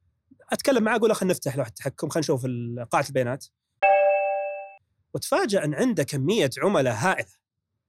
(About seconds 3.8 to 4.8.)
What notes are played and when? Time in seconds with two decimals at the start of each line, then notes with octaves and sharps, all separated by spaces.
3.82 D5 G5 E7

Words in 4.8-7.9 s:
وتفاجأ أن عنده كمية عملاء هائلة.